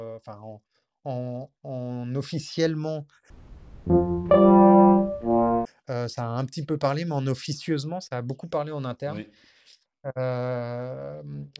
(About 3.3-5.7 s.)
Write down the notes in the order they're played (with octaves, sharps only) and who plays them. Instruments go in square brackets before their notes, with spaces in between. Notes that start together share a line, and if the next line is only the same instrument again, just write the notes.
[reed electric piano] F2 F3
[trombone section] F3 G3 [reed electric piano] D5
[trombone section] A#2